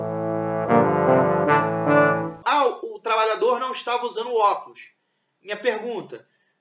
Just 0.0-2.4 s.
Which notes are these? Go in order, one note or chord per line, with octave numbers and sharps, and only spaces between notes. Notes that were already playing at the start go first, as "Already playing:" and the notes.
Already playing: A2 E3
G2 A#2 D3 F3 A#3
C3 C4
A2 D3 E3 D4
D3 D4